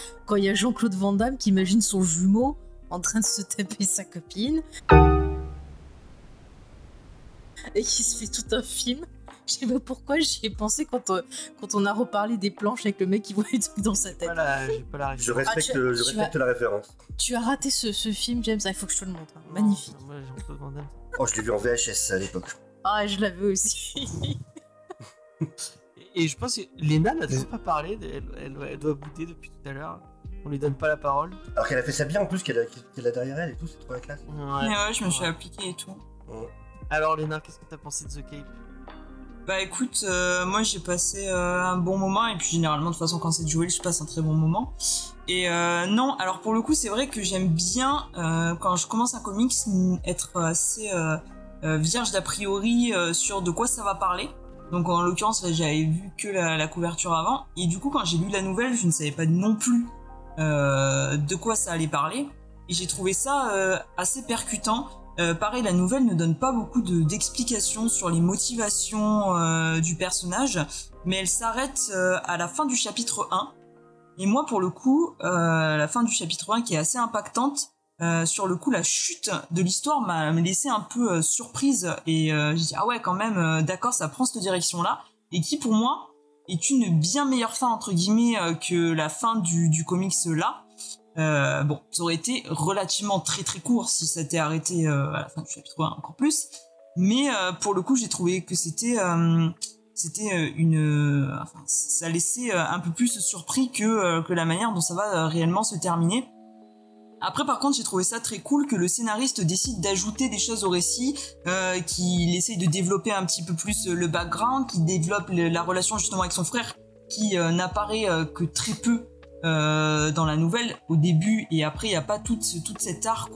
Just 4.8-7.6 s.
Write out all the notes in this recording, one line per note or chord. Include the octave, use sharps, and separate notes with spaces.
C#2 D#3 G4 F#5 A5 D#6